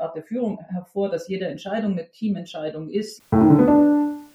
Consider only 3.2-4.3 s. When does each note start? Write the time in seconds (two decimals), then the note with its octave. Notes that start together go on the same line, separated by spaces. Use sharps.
3.32 A2
3.41 D#3
3.50 D3
3.59 B3
3.68 D4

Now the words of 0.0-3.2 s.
Art der Führung hervor, dass jede Entscheidung eine Teamentscheidung ist.